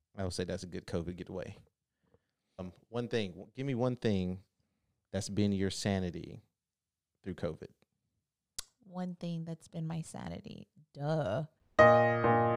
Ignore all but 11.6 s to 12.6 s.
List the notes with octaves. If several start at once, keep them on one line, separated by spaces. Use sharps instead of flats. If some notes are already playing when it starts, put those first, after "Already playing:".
A#2 D#5
A#2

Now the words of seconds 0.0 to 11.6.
I would say that's a good COVID getaway. Um, one thing, give me one thing that's been your sanity through COVID. One thing that's been my sanity. Duh.